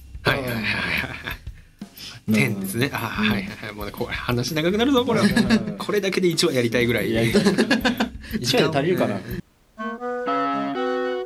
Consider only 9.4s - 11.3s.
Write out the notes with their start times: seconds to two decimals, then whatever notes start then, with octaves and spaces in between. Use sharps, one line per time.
9.79 A3 A#3
10.00 B3 B4
10.27 C#4 F5 E6
10.53 G#3
10.75 C4 F#4 B4